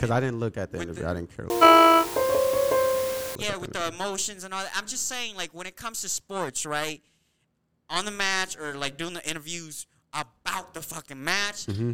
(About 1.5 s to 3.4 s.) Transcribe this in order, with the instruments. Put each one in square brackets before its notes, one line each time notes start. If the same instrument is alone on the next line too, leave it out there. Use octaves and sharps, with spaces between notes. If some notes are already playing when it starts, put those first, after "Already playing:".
Already playing: [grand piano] F4 A#4
[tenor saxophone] E4 [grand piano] G#4
[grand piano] C5
C#5
C5
C#5
C5